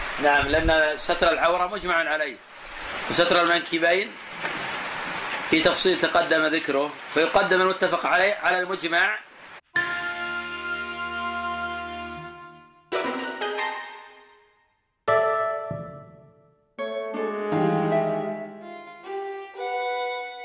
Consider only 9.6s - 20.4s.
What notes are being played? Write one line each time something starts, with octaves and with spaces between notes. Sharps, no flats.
D#2 F4 F5 C6 F6 A6
E4 F#4 A#4 B4 D5 E5
B3 C4 A#4
A#5 F#6
G#4 D#5 G6
G5 A5 A#5 C6 A#6
A4 D5 E5
A3 C#5
G#3 D4 F#4 A4
D#3 E3 G3 F5
E5
F4
G4
B4 F#5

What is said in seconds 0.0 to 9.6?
نعم لأن ستر العورة مجمع عليه. وستر المنكبين في تفصيل تقدم ذكره فيقدم المتفق عليه على المجمع